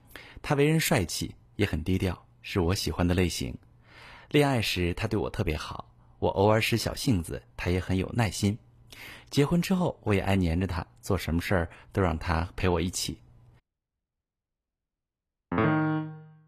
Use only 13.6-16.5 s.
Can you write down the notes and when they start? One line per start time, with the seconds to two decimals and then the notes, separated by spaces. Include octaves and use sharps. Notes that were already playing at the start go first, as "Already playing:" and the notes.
15.51 F2
15.58 A2
15.64 D#3